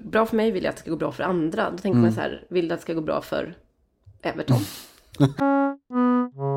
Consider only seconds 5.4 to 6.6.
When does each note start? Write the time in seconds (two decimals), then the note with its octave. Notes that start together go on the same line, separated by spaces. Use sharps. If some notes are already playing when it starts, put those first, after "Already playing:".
Already playing: C#4
5.93 B3
6.34 C#3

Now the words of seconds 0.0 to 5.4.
bra för mig vill jag att det ska gå bra för andra. Då tänker Mm. man så här, vill du att det ska gå bra för Everton?